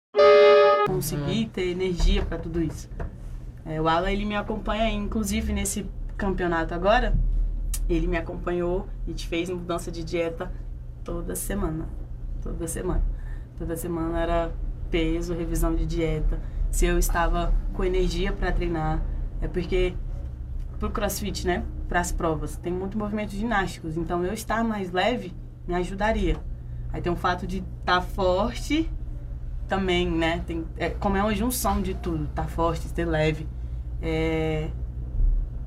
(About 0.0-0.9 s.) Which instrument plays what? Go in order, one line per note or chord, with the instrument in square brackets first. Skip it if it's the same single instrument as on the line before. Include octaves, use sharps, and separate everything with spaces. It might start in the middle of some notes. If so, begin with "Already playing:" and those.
[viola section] G#4 [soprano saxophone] D5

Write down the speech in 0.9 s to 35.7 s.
conseguir ter energia para tudo isso. É, o Alan, ele me acompanha, inclusive nesse campeonato agora, ele me acompanhou e te fez mudança de dieta toda semana. Toda semana. Toda semana era peso, revisão de dieta. Se eu estava com energia para treinar. É porque pro crossfit, né? Para as provas, tem muito movimento ginásticos. Então eu estar mais leve me ajudaria. Aí tem o fato de estar forte também, né? Tem, é, como é uma junção de tudo, tá forte, ser leve. É...